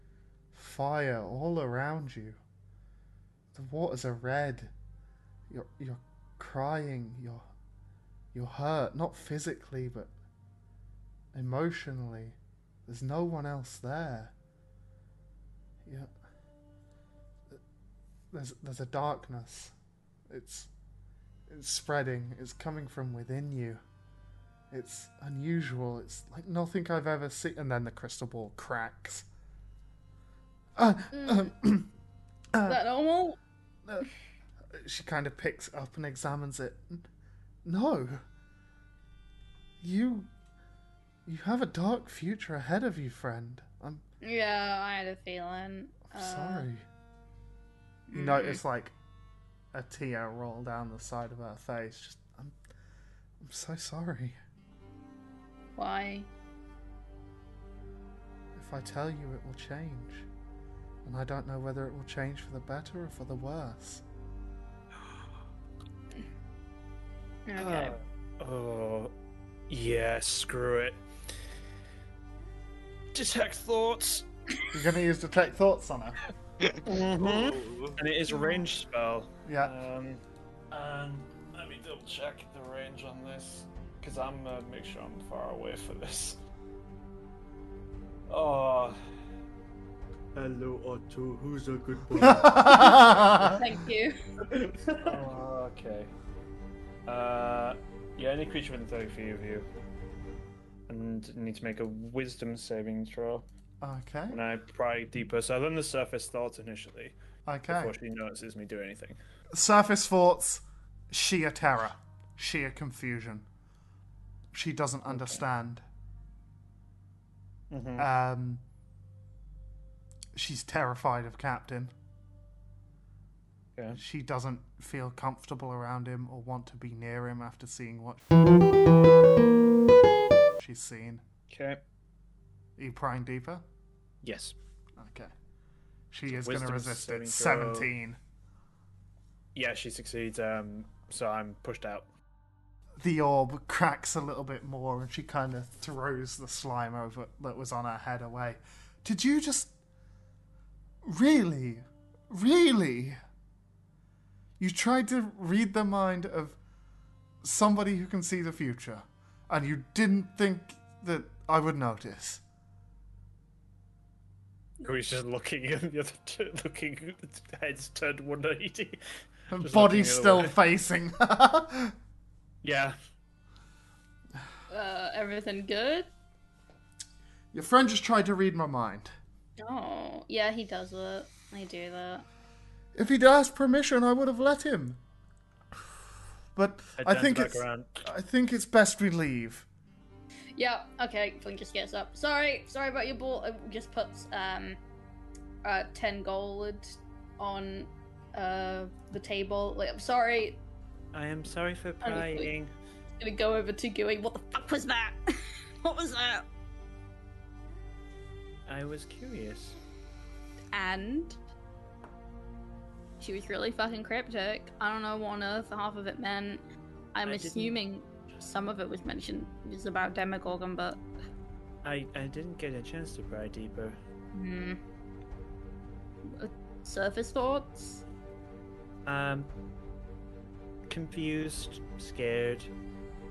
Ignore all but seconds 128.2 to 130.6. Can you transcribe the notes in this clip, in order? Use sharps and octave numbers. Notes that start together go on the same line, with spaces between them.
E3
F3
G4
G4
E3
B4
C#5
A#3
B4
G#4
D5